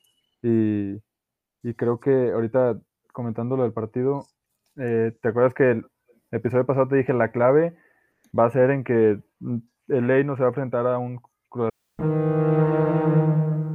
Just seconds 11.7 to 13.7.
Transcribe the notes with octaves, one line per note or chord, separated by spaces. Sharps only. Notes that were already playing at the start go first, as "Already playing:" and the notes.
D#3 E3